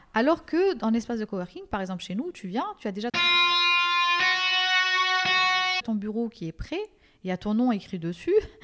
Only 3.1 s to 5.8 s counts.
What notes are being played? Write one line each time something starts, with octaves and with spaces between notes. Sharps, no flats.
F4
F#4
F#4